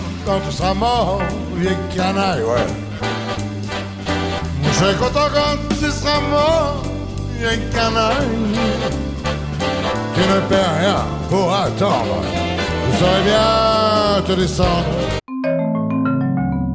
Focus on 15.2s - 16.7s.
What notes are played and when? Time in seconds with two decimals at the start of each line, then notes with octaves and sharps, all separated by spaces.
15.28 C4
15.44 E3 C#5 D#5
15.59 A3
15.75 A2
15.91 C4
16.05 C#3
16.21 F#3
16.37 D2
16.52 B3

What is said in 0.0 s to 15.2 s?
quand tu seras mort, vieille canaille, ouais. Serai content quand tu seras mort, vieille canaille. Tu ne perds rien pour attendre. Je saurais bien te descendre.